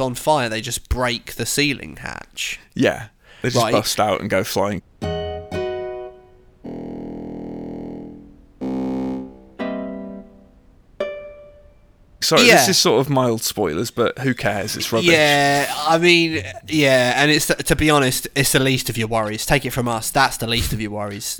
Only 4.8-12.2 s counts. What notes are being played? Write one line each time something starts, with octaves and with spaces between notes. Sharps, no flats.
E2 D#5 F#5
F#4 B4 D#5 F#5
E1
C2
G3 A#3 C4 B4 D#5 E5
D5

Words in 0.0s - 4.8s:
on fire, they just break the ceiling hatch? Yeah, they just Right. bust out and go flying.